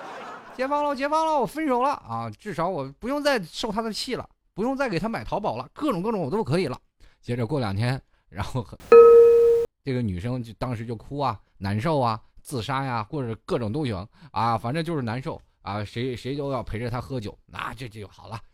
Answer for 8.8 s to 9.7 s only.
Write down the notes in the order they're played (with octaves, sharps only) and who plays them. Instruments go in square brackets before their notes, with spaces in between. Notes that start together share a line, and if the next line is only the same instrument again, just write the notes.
[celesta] A#4